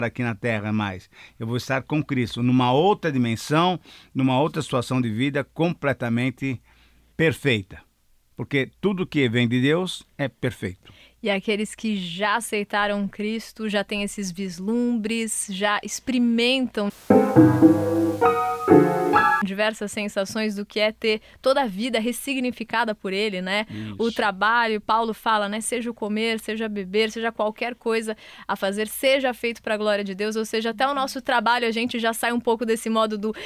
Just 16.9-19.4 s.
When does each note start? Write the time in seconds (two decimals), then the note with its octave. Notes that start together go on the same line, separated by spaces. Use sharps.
17.10 G#3 B3 C4 A4 G5
17.35 G2 B2 D#3 E3
17.61 G#2 D#3 E3
18.21 A#4 F#5 D#6
18.68 D3 F3 F#4 G#4 A4
19.13 G#5 A5 D6 E6 F#6 G#6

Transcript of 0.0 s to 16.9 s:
aqui na terra mais. Eu vou estar com Cristo numa outra dimensão, numa outra situação de vida completamente perfeita. Porque tudo que vem de Deus é perfeito. E aqueles que já aceitaram Cristo, já têm esses vislumbres, já experimentam